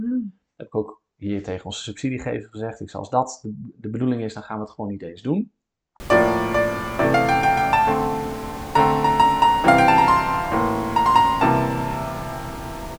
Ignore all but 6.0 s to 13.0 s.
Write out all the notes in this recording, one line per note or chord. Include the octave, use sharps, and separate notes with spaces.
A2 F3 A#3 D5
D5
C3 E3 A3 D5
F5
G5
G5
G5
A5
D3 A3 C4
D3 A3 C4 A#5
A#5
A#5
A#5
C3 E3 G3 C4 F5
G5
A5
A#5
C6
A2 E3 A#3
A#5
C6
A#5
C3 E3 G3 A#3 A5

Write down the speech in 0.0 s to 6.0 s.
Hmm. heb ik ook hier tegen onze subsidiegever gezegd. Ik zei, als dat de, de bedoeling is, dan gaan we het gewoon niet eens doen.